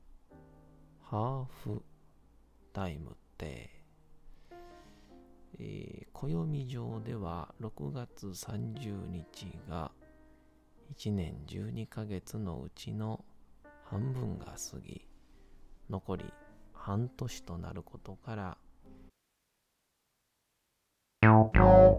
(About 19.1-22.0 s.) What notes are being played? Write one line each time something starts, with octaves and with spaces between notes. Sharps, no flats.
A2
G#1 F#3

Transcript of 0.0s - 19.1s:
う。ハーフタイムって、えー、暦上では6月30日が 1年12ヶ月のうちの 半分が過ぎ、残り半年となることから、